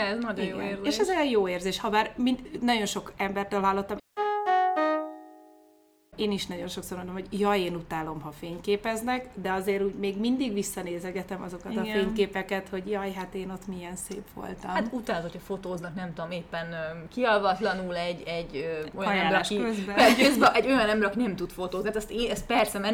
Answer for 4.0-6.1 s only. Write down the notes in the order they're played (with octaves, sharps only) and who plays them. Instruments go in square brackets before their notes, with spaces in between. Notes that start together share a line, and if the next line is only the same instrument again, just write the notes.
[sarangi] G#4
F#4
D#4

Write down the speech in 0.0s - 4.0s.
ez nagyon jó Igen. érzés. És ez olyan jó érzés, ha bár mind, nagyon sok embertől hallottam,